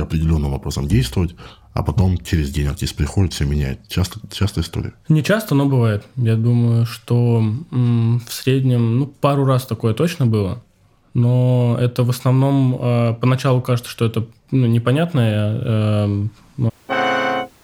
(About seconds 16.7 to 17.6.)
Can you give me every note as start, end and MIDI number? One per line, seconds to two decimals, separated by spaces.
16.90 17.41 45
16.90 17.41 49
16.90 17.41 60
16.90 17.41 78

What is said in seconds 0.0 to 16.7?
определенным образом действовать, а потом через день артист приходит, все меняет. Часто, часто история? Не часто, но бывает. Я думаю, что м, в среднем, ну, пару раз такое точно было. Но это в основном э, поначалу кажется, что это ну, непонятная э,